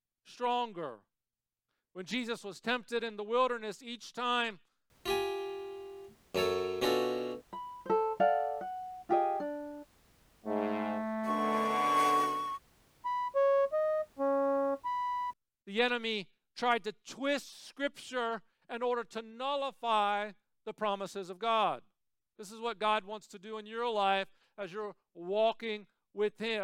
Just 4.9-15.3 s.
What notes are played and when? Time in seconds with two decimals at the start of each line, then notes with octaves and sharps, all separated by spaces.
5.06 F4 G4 G#5
6.35 F#2 F#3 A4 C#5
6.82 B2 C#4 D4 F4 F#4 A4
7.53 B5
7.86 A4 C5
8.20 A4 D5 F5 F#5
8.61 F#5
9.09 F4 G4 G#4 D#5
9.40 D4
10.46 G#2 A3
11.25 F#2 B2 D3 C#6
13.05 B5
13.36 C#5
13.73 D#5
14.19 C#4
14.85 B5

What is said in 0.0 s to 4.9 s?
stronger. When Jesus was tempted in the wilderness, each time